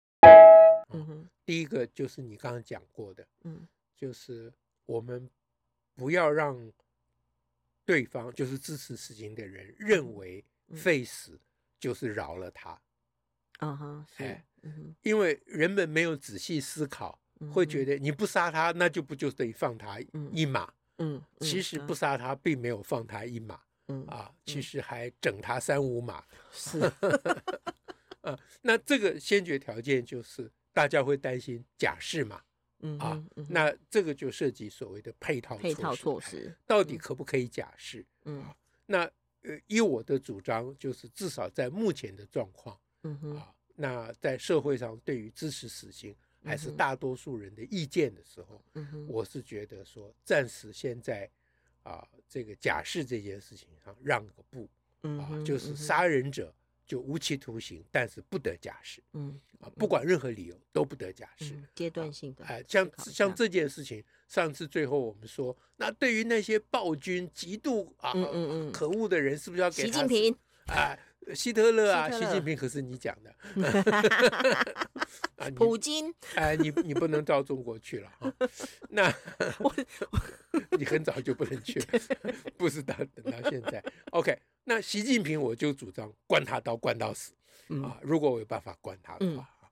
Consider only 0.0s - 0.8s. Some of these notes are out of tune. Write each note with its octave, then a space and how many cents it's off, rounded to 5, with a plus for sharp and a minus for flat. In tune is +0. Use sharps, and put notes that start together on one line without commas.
E5 -35 G#5 +0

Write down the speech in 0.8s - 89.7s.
嗯哼，第一个就是你刚刚讲过的，嗯，就是我们不要让对方，就是支持事情的人，认为废死就是饶了他。嗯哼，哎，因为人们没有仔细思考，会觉得你不杀他，那就不就等于放他一马。嗯，其实不杀他，并没有放他一马。嗯。啊，其实还整他三五码，是。啊， 那这个先决条件就是大家会担心假释嘛，嗯啊，那这个就涉及所谓的配套配套措施，到底可不可以假释？嗯，那呃，依我的主张，就是至少在目前的状况，嗯哼，啊，那在社会上对于支持死刑还是大多数人的意见的时候，嗯哼，我是觉得说暂时现在。啊，这个假释这件事情上让个步，啊，就是杀人者就无期徒刑，但是不得假释，嗯，啊，不管任何理由都不得假释，阶段性的，哎，像像这件事情，上次最后我们说，那对于那些暴君极度啊，嗯嗯嗯，可恶的人，是不是要给习近平？啊，希特勒啊，习近平可是你讲的。啊，普京，哎，你你不能到中国去了啊！那我你很早就不能去了，不是到等到现在。OK，那习近平我就主张关他刀关到死 啊！如果我有办法关他的话，